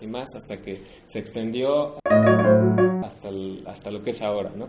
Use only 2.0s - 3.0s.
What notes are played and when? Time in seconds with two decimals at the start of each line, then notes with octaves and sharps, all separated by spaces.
2.06 C#5
2.10 A2 D#5
2.23 D#5
2.26 F#3 C#5
2.39 C#5
2.44 A2 C5
2.61 F#3
2.78 F#3 C#5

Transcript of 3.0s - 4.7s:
hasta, hasta lo que es ahora, ¿no?